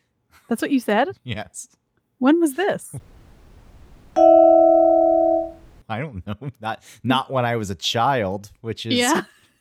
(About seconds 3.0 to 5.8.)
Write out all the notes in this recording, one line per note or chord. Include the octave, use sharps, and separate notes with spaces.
E4 D#5 E5 F#5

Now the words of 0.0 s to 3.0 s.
That's what you said. Yes. When was this?